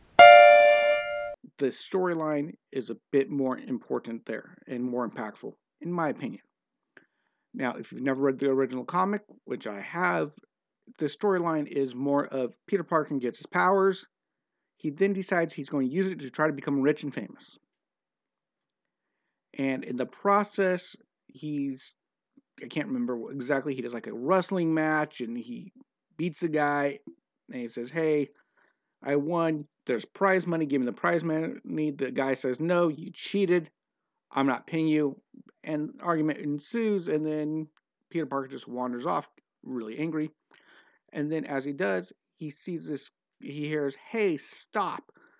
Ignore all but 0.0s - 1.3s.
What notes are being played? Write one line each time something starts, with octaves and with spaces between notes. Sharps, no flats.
D5 F5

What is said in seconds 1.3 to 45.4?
The storyline is a bit more important there and more impactful, in my opinion. Now, if you've never read the original comic, which I have, the storyline is more of Peter Parker gets his powers. He then decides he's going to use it to try to become rich and famous. And in the process, he's I can't remember exactly. He does like a wrestling match and he beats the guy and he says, Hey, I won. There's prize money. Give me the prize money. The guy says, No, you cheated. I'm not paying you. And argument ensues. And then Peter Parker just wanders off, really angry. And then as he does, he sees this, he hears, Hey, stop.